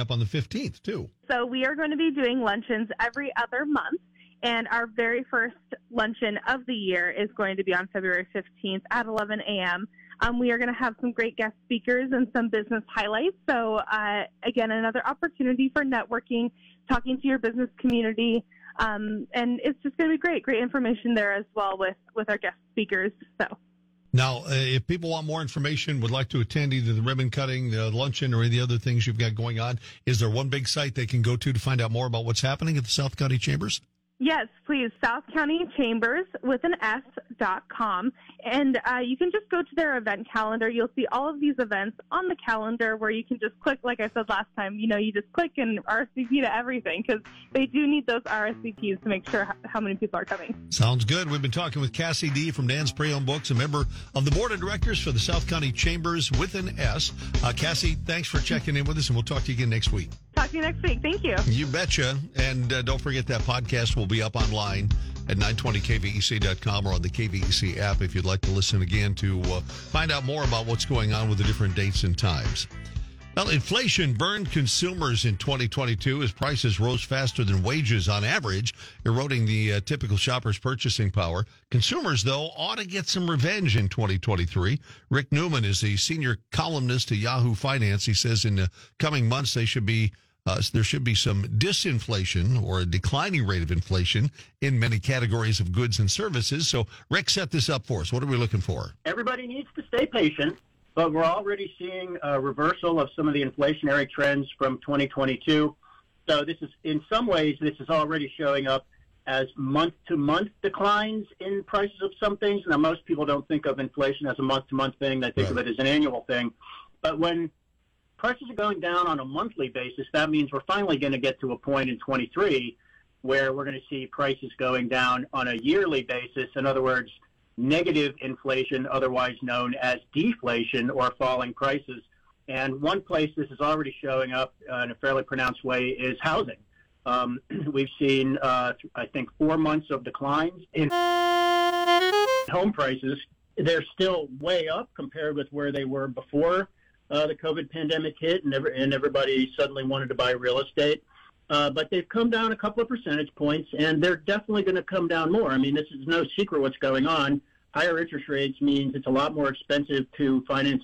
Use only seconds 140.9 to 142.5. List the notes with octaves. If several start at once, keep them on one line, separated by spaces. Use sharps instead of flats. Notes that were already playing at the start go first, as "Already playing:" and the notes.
F4
F4
F4
F#4
G#4
C5